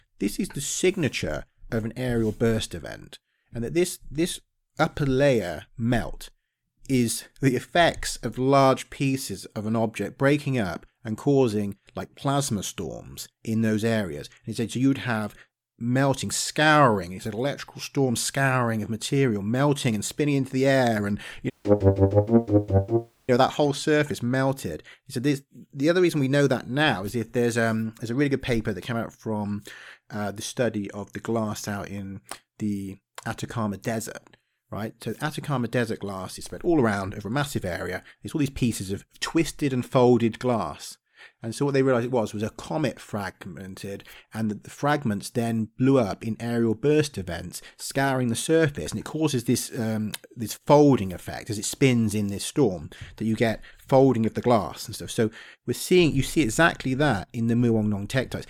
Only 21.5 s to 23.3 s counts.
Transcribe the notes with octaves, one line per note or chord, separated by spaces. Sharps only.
G#2
G2
G2
G#2
A#2
G#2
G2
A#2